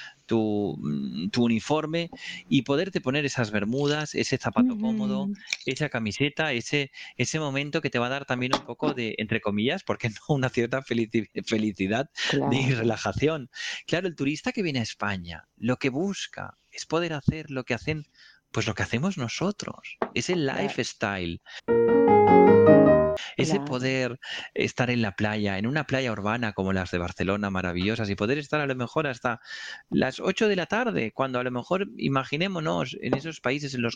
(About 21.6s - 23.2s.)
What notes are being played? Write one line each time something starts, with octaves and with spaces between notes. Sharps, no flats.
A#2 A#4
A#3 C#4 A#4
G#2 G#4
F#3 A#3 C#4 G#4
G#2 A#4
D#3 G#3 C#4 D#5
D#2 D#5